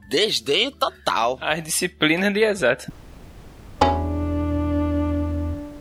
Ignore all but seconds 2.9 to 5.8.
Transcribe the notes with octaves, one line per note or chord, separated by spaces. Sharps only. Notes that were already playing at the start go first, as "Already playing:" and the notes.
E2 F#3 C#4 D4 E4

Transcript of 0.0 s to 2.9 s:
desdenho total. às disciplinas de exato.